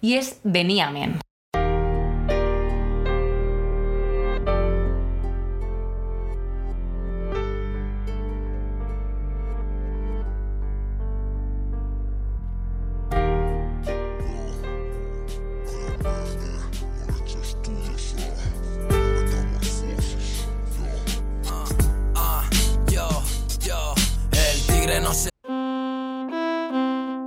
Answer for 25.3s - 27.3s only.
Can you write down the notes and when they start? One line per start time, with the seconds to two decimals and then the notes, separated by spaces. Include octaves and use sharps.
25.46 C4
26.31 E4
26.72 C4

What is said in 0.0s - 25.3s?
y es de Niamen.